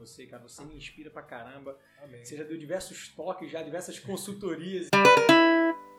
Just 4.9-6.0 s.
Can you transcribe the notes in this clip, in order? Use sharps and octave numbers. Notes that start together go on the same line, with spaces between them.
G3
B4
A#4
E4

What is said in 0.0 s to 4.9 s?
você, cara. Você me inspira pra caramba. Amém. Você já deu diversos toques, já diversas consultorias